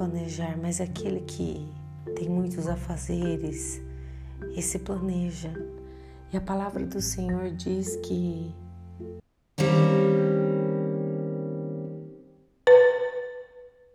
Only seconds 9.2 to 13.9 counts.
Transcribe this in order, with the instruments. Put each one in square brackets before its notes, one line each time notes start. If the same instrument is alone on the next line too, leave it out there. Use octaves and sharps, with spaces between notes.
[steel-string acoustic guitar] D#3 G3 A#3 C4 C#4
[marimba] B4